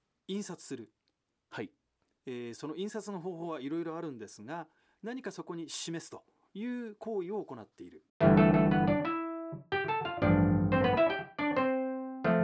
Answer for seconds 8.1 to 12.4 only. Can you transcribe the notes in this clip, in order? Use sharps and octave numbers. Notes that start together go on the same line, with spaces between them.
G1 G2 E3 A3 E4
A3 A4
A3 A4
B3 B4
D4 D5
E4 E5
G4 G5
A4 A5
F4 F5
A1 G2 F3 D4 D5
C4 C5
B3 B4
E4 E5
G4 G5
D4 D5
C4 C5
F3 A3